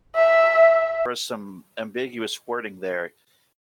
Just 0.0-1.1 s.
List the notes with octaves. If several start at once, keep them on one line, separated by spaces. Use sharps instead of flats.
E5